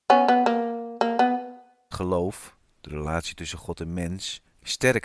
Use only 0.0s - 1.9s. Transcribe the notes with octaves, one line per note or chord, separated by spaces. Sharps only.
B3 C#4
B3
A#3
A#3
B3